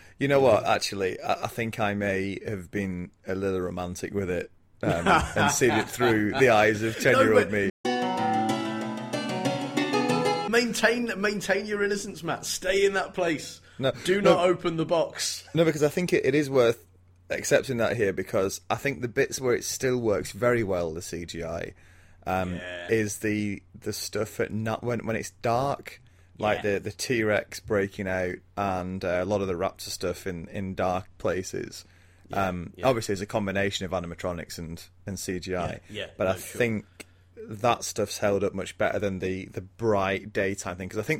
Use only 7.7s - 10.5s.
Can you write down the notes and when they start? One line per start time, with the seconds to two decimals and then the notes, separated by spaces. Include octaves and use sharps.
7.85 B3 F#4 F#5
8.02 F#3
8.17 A2
8.33 D4
8.49 C#4 E4 E5
8.65 A3
8.81 B2
8.97 B2
9.13 A3 D4 D5
9.29 F#3
9.45 D3 C#4 C#5
9.61 C#4
9.77 D4 F#4 F#5
9.93 B3 G#4 G#5
10.09 E3 A4 A5
10.25 E3 G#4 G#5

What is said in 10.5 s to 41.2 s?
Maintain, maintain your innocence, Matt. Stay in that place. No, Do no. not open the box. No, because I think it, it is worth accepting that here because I think the bits where it still works very well, the CGI, um, Yeah. is the the stuff at not when when it's dark, like Yeah. the the T Rex breaking out and uh, a lot of the Raptor stuff in in dark places. Um, yeah. Obviously, it's a combination of animatronics and and CGI. Yeah, yeah, but no, I sure. think that stuff's held up much better than the the bright daytime thing because I think